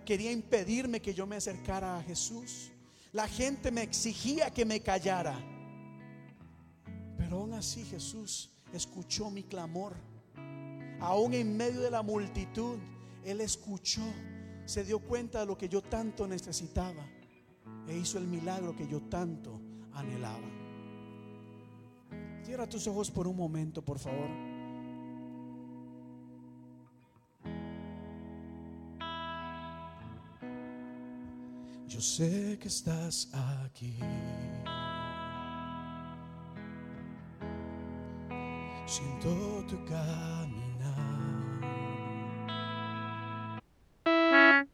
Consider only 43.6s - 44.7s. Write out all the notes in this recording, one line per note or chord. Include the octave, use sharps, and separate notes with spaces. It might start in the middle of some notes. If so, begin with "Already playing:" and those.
E4
C#4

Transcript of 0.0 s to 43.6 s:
quería impedirme que yo me acercara a Jesús. La gente me exigía que me callara. Pero aún así Jesús escuchó mi clamor. Aún en medio de la multitud, Él escuchó se dio cuenta de lo que yo tanto necesitaba e hizo el milagro que yo tanto anhelaba. Cierra tus ojos por un momento, por favor. Yo sé que estás aquí. Siento tu caminar.